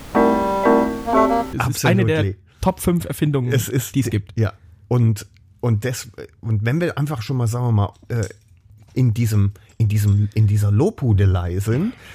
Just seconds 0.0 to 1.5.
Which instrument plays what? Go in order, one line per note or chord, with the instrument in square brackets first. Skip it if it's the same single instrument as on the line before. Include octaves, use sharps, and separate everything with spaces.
[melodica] G3 [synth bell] A3 C4 E4 A#4 D5
[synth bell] A3 C4 E4 A#4 D5
[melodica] A#3
[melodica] A3 [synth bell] C4 G4 D5
[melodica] A#3